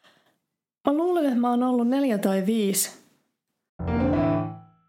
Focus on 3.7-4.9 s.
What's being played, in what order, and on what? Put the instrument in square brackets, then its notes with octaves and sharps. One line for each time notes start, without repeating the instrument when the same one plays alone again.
[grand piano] F1
A#3
D3 C4
A2 E3 E4